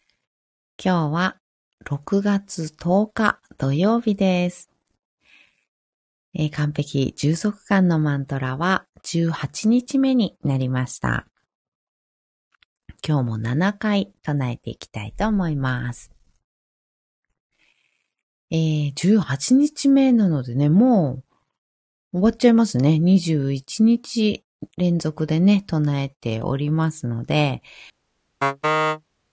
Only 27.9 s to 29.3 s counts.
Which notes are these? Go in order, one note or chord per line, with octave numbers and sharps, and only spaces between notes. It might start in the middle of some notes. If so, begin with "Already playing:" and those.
C#3
D#3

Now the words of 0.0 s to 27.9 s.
今日は 6月10日土曜日です。えー完璧充足感のマントラは18日目になりました。今日も7回唱えていきたいと思います。えー、18日目なのでね、も う終わっちゃいますね。21日 連続でね、唱えておりますので、